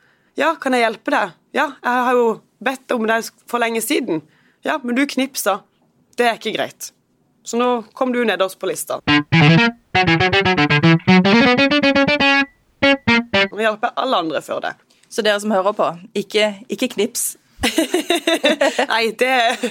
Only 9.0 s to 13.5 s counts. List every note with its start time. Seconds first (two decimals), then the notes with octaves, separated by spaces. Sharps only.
9.08 D3
9.33 E3
9.41 D3
9.49 E3
9.57 A#3
9.95 F#3
10.07 E3
10.20 F#3
10.33 G3
10.45 F#3
10.58 D3
10.70 D3
10.83 E3
11.08 F#3
11.25 G3
11.34 A#3
11.40 C#4
11.46 B3
11.58 C#4
11.71 D4
11.83 C#4
11.96 C#4
12.08 D4
12.21 C#4
12.83 C#4
13.08 A#3
13.34 G3